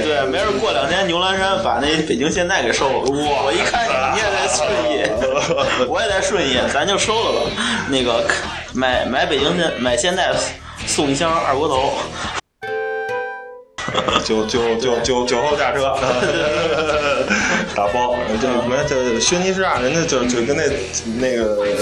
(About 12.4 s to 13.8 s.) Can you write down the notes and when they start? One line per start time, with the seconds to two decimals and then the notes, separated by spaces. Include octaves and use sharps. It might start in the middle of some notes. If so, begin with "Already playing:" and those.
12.63 C4 A4 G5
13.09 B4